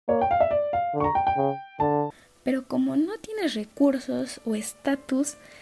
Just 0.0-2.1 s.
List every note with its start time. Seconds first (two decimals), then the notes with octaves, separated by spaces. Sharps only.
0.08 A#3 C#5
0.21 G5
0.31 F5
0.40 E5
0.51 D5
0.73 F5
0.94 D3
1.00 C#6
1.04 A#5
1.15 G5
1.27 G5
1.37 C#3
1.80 D3 A5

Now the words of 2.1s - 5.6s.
pero como no tienes recursos o estatus,